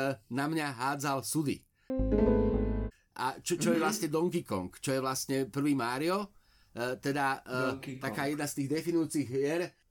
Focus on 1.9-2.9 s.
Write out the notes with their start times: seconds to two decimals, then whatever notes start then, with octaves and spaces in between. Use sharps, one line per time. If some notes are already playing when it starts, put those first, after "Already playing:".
Already playing: C4
1.99 G#1
2.12 G#3
2.18 A3
2.26 G#1 B3
2.54 G#1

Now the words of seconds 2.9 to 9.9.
A čo, čo je mhm. vlastne Donkey Kong, čo je vlastne prvý Mario, teda taká jedna z tých definujúcich hier,